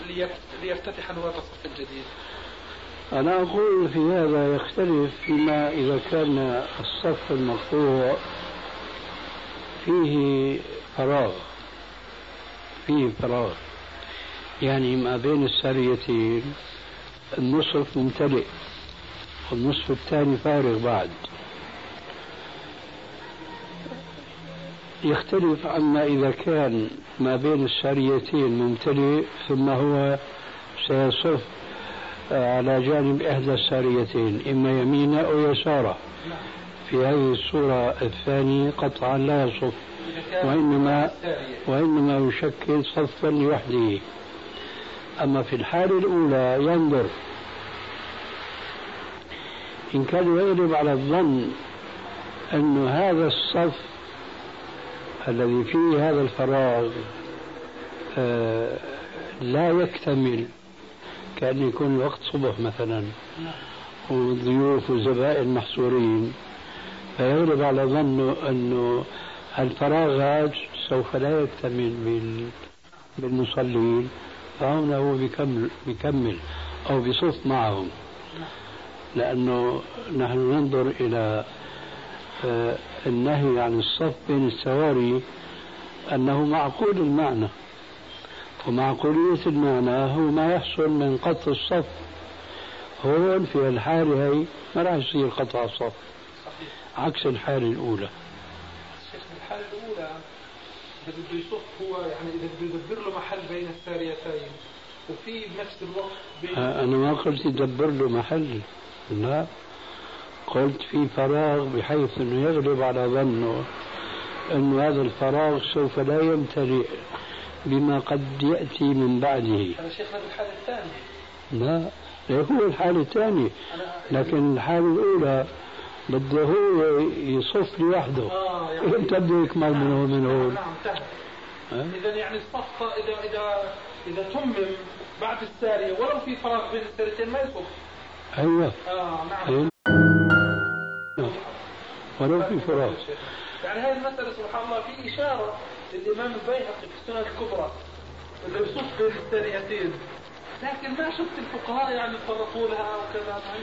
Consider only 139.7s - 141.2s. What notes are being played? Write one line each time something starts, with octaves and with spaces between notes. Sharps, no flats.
G#2 E3 G3 F#6
F6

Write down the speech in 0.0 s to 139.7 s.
ليفتتح هذا الصف الجديد أنا أقول في هذا يختلف فيما إذا كان الصف المقطوع فيه فراغ فيه فراغ. يعني ما بين الساريتين النصف ممتلئ والنصف الثاني فارغ بعد. يختلف عما إذا كان ما بين الساريتين ممتلئ ثم هو سيصف على جانب إحدى الساريتين إما يمينه أو يساره. في هذه الصورة الثانية قطعا لا يصف وإنما وإنما يشكل صفا لوحده. أما في الحالة الأولى ينظر. إن كان يغلب على الظن أن هذا الصف الذي فيه هذا الفراغ آه لا يكتمل. كأن يكون الوقت صبح مثلا والضيوف والزبائن محصورين. فيغلب على ظنه أنه الفراغ هذا سوف لا يكتمل بالمصلين. فهنا هو بيكمل, بيكمل أو بيصف معهم. لأنه نحن ننظر إلى النهي عن الصف بين السواري أنه معقول المعنى ومعقولية المعنى هو ما يحصل من قطع الصف هون في الحالة هي ما راح يصير قطع الصف عكس الحالة الأولى. الحالة الأولى إذا بده يصف هو يعني إذا بده يدبر له محل بين الساريتين وفي بنفس الوقت بين أنا ما قلت يدبر له محل لا. قلت في فراغ بحيث أنه يغلب على ظنه أن هذا الفراغ سوف لا يمتلئ بما قد يأتي من بعده. هذا شيخنا بالحالة الثانية. لا هو الحالة الثانية. لكن الحالة الأولى بده هو يصف لوحده. آه يعني إمتى بده يكمل من هون من هون. نعم انتهى إذا يعني الصف إذا إذا إذا تمم بعد السارية ولو في فراغ بين الساريتين ما يصف. أيوه. آه نعم.